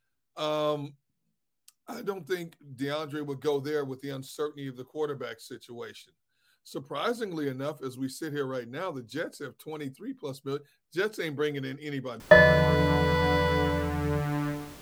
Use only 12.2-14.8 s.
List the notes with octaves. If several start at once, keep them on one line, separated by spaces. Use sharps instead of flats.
E2 D3 F3 B4 D#5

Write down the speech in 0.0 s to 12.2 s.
Um, I don't think DeAndre would go there with the uncertainty of the quarterback situation. Surprisingly enough, as we sit here right now, the Jets have 23 plus million. Jets ain't bringing in anybody.